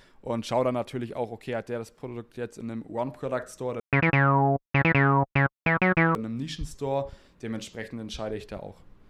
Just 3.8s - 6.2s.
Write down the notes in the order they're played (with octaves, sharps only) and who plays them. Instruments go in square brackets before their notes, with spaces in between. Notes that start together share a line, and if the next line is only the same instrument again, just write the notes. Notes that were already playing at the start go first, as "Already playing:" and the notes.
[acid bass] C#3
E3
C#3
C#3
E3
C#3
C#3
E3
F#3
E3